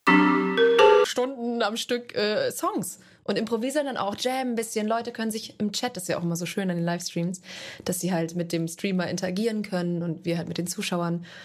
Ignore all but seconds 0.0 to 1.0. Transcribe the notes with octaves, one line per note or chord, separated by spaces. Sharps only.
F#3 C4 D4 G4 C#6 D6
A#4
G4 G#4 B4 C5 A5 D6